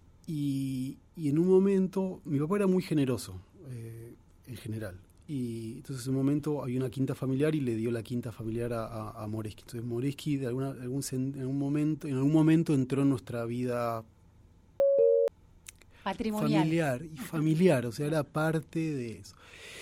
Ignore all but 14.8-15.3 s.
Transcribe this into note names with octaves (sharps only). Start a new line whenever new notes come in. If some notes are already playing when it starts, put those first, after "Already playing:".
Already playing: C#5
A#4